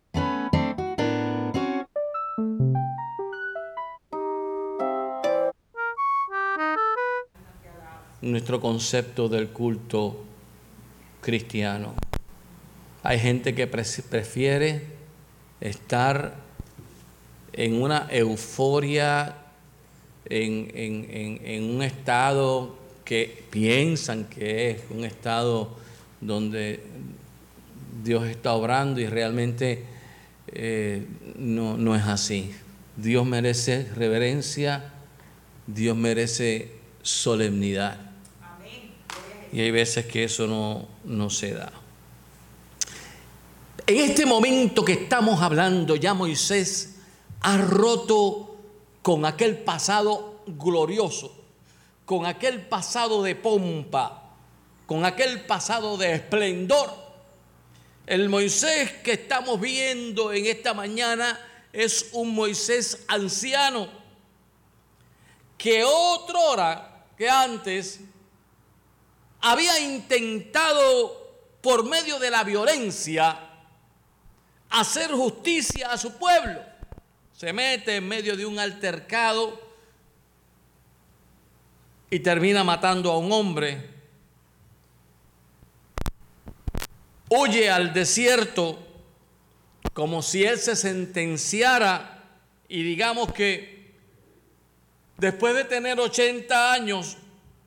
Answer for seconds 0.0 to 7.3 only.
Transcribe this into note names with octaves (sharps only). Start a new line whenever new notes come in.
A3 B3 C#4 B4
A3 C4 D4
F#4
A2 B3 D4 A#4
C4 C#4 F#4 C#5
D5
E6
A3
C3
G5
A#5
G4
F#6
E5
B5
D#4 G4
C4 E5 F5
E3 C5 D5
A#4
C#6
G4
D#4
A4
B4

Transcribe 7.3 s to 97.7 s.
nuestro concepto del culto cristiano. Hay gente que prefiere estar en una euforia, en, un estado que piensan que es un estado donde Dios está obrando y realmente eh, no, no es así. Dios merece reverencia, Dios merece solemnidad. Y hay veces que eso no, no se da. En este momento que estamos hablando, ya Moisés ha roto con aquel pasado glorioso, con aquel pasado de pompa, con aquel pasado de esplendor. El Moisés que estamos viendo en esta mañana es un Moisés anciano, que otra hora que antes había intentado por medio de la violencia hacer justicia a su pueblo. Se mete en medio de un altercado y termina matando a un hombre. Huye al desierto como si él se sentenciara y digamos que después de tener 80 años,